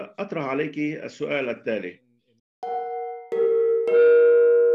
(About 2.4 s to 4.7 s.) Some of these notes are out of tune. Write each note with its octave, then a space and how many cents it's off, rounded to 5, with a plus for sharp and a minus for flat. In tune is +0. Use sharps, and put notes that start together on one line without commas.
A#4 +10 F#5 +0
G4 +0 A#4 -30
F#4 +0 A#4 +30 D#5 +25